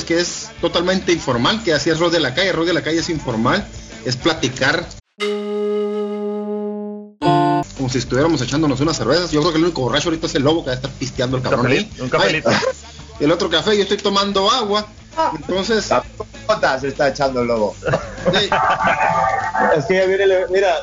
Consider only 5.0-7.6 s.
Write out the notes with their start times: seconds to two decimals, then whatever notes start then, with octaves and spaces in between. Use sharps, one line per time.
5.20 G#3 G#4
7.22 D3 F3 D4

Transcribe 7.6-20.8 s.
como si estuviéramos echándonos unas cervezas. Yo creo que el único borracho ahorita es el lobo que va a estar pisteando el cabrón. ahí. un cafelito. Ay, el otro café, yo estoy tomando agua. Entonces, Gotas está echando el lobo. Es que ya viene el, mira,